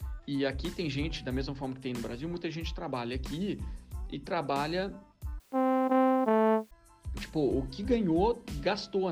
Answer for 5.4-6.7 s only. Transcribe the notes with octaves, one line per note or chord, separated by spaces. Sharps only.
C4
C4
A3